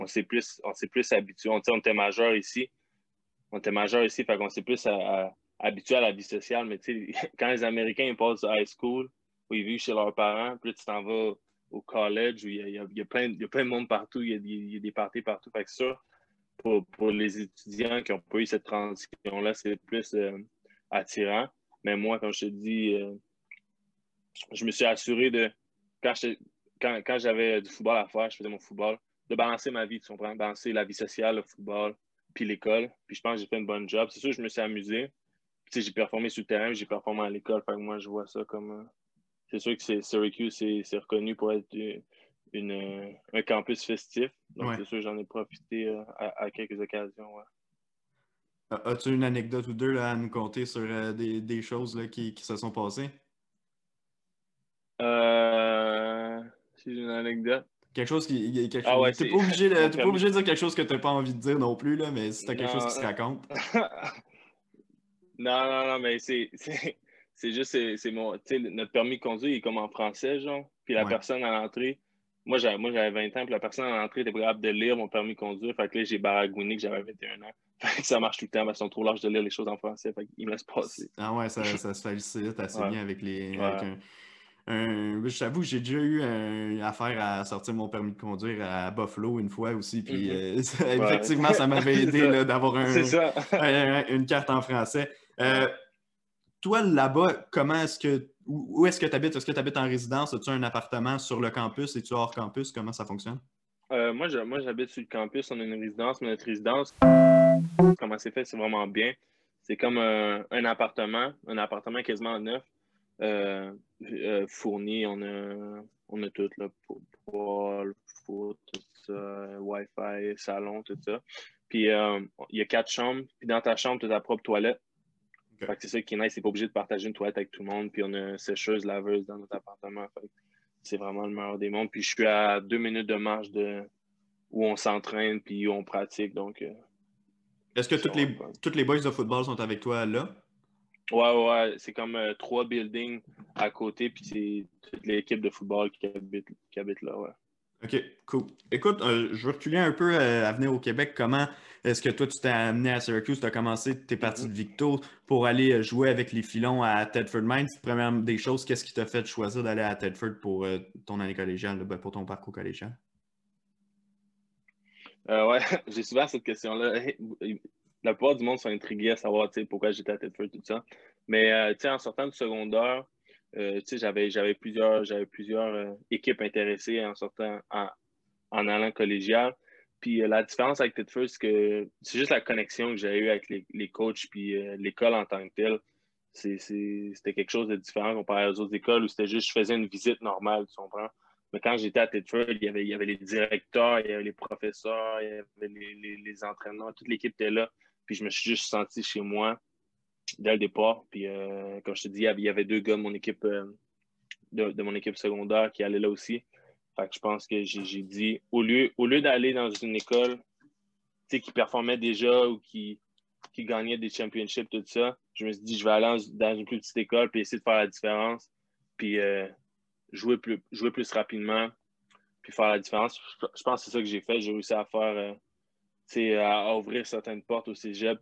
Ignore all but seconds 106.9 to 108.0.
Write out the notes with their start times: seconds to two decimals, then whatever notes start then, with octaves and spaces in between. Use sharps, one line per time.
107.02 E3 C4 E5
107.79 F3 F#4